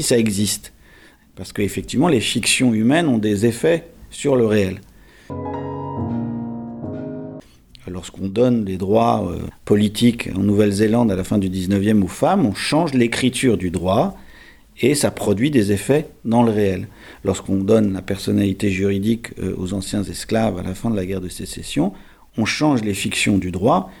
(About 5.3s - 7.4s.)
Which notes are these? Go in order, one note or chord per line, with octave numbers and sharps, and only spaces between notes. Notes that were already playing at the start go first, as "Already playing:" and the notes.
Already playing: F#1 F#2 C#3 G#3 B3 B5
G#5
A#5
A#1 A#2 A#3 E4
G#1 G#2 D#3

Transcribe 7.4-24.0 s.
lorsqu'on donne des droits euh, politiques en Nouvelle-Zélande à la fin du 19e aux femmes, on change l'écriture du droit et ça produit des effets dans le réel. Lorsqu'on donne la personnalité juridique euh, aux anciens esclaves à la fin de la guerre de sécession, on change les fictions du droit.